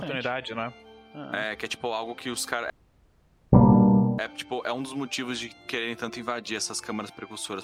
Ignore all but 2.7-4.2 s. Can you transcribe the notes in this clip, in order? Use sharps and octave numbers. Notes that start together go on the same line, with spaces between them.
B2 G3 A#3 D4